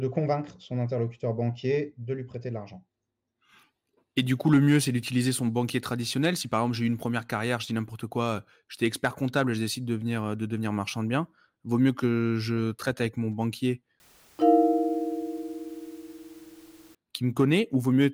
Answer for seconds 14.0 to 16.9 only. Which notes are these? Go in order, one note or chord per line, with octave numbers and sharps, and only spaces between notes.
D#4 E4 A#4 F5